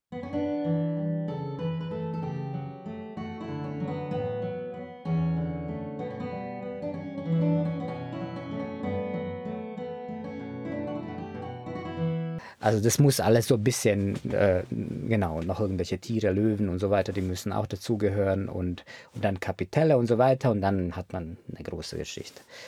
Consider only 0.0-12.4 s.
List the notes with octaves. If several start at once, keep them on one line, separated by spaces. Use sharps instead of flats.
B3
C#4
B3 D4
E3
G3
C#3 A4
E3 B4
B4
A3 A4
A4
C#3 G4
F#3
A3
A3 F#4
E4
D3
C#4
F#3
B3
A2 B3
F#3
B3
E2 C#4
D3
A3
B2 B3
C#4
B3
G3
B3
D4
G2 C#4
C#4
E3
E4
D4
B3
C#4
B3
B2 C#4
E4
F#3
C#4
A3
C#4
G2 B3
F#3
A3
A3 B3
A3
C#4
B2
E4
A3 D4
F#4
E4
A3
F#4
G4
B2
F#4
B3 E4
F#4
E4
E3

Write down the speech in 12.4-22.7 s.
also das muss alles so ein bisschen, äh, genau, noch irgendwelche Tiere, Löwen und so weiter, die müssen auch dazugehören und, und dann Kapitelle und so weiter und dann hat man eine große Geschichte.